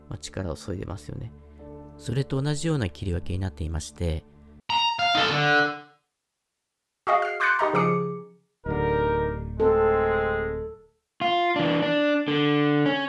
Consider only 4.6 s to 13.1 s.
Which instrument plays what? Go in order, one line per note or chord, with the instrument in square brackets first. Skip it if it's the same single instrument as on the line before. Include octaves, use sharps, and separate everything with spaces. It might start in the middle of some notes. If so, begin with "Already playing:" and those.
[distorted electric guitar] A#5
F5
D#4 A4
D3
[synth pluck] F#4 G#4 D#5 F5
F6 C7
C6 D6 F#6 G6 A6 C#7
D#4 G4 D#5 A#5
C#3 F3 G#4 D6 C#7
[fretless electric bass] D1 D3 [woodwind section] D#4 G4 [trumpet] A#4
[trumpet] G#3 [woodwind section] C4 [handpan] A4
[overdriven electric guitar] F4
E3 D4
D4
D3
C#4